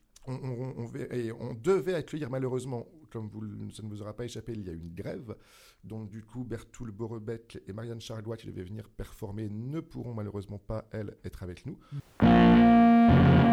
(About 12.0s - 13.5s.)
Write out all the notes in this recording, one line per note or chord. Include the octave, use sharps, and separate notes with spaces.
A#1 A#2 A#3
F1 F2 C#3